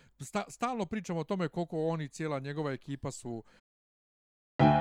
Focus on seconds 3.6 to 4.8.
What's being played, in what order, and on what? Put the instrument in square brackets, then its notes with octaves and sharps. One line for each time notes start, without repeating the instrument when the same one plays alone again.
[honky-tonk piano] D2 [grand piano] E5 G5 G#5